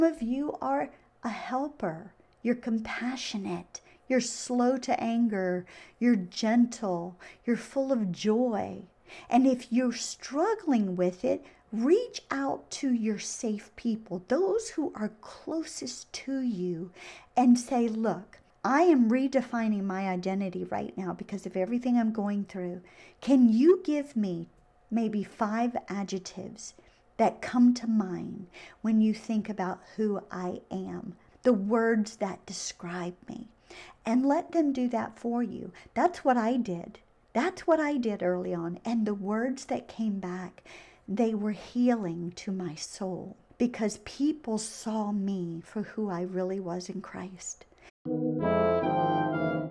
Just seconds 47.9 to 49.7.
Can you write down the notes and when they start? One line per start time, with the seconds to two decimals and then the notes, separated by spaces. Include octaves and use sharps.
48.05 D#3 B3
48.41 F2 G#3 E4
48.83 G#1 D#3 F3 C4 E4 G5
49.32 F#1 E3 F5